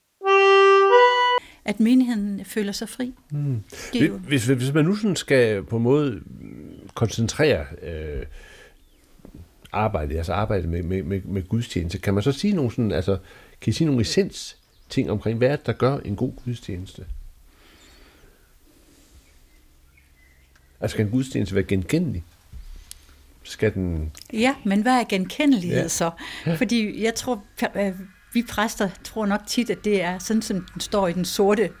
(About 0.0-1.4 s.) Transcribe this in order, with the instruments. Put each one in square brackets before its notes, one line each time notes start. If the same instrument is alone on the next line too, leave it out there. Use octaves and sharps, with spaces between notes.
[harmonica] G4
B4